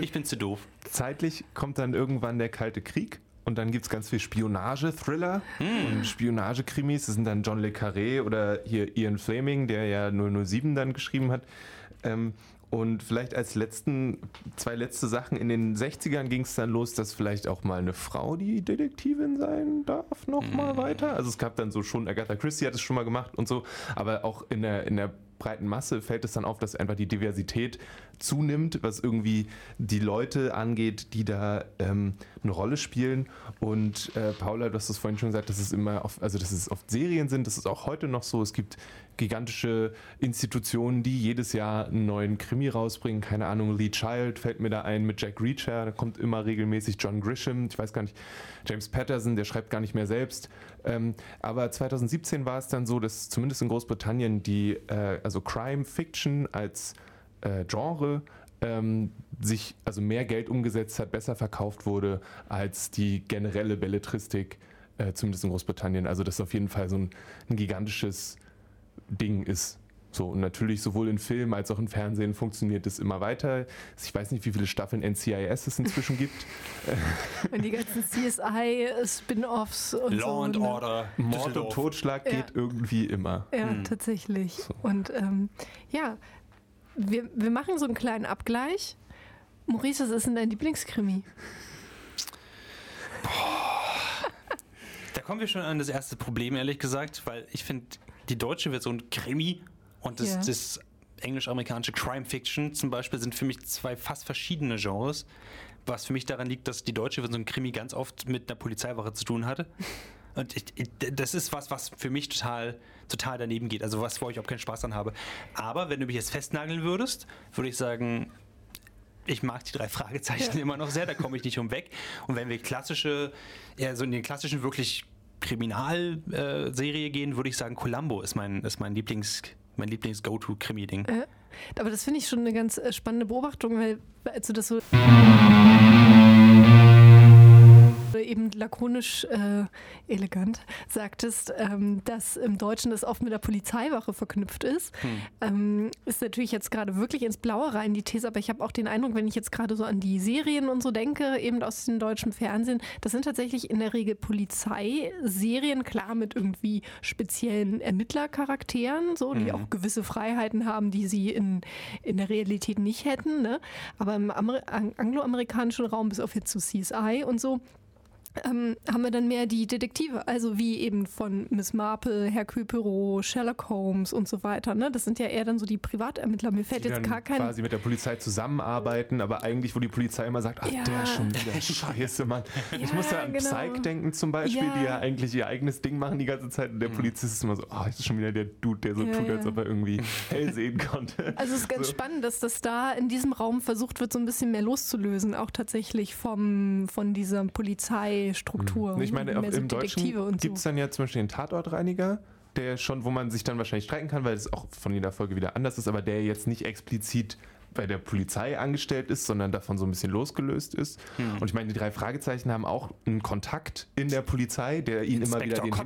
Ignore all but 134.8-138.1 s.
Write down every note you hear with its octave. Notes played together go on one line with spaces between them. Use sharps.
B2
A#2
A2
G#2
G#2
A2
A2
A#2
A2
A#2